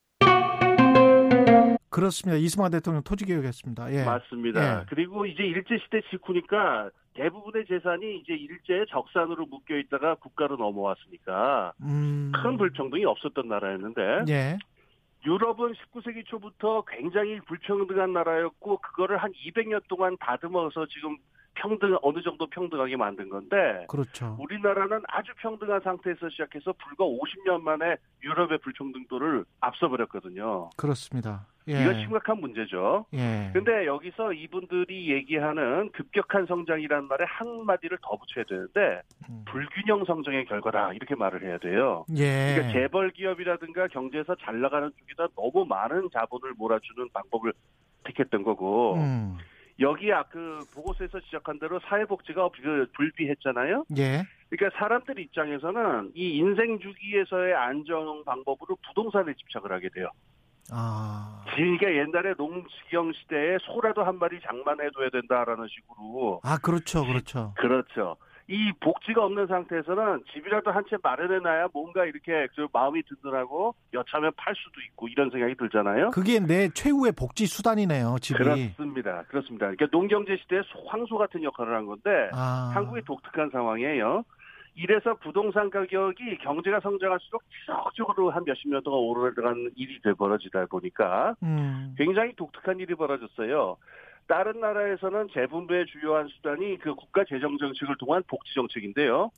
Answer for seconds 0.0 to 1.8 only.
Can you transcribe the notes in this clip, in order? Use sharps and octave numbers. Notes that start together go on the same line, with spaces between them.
G4
F#4
F#4
C4
C4
B3
A#3